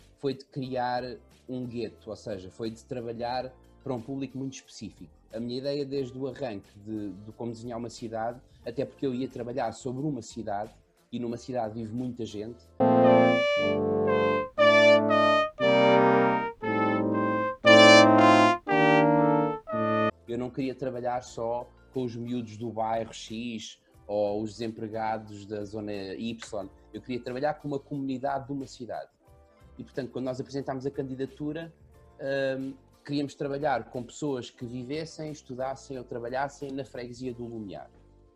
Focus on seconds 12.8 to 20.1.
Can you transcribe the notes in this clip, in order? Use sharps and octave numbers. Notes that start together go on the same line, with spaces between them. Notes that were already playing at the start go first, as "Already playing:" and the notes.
Already playing: A#2 F3 A3 C4
D5
G2 D3 F3 A3
C5
A2 A3 D4 D5
D#5
C3 G3 A#3 D#4 D5
A#4
A2 G3 C4 D#4 A4
C5
A2 A3 C4 D#4 D5
F4
D#3 A#3 D4 G4
A4
A2 A3 D4 D#5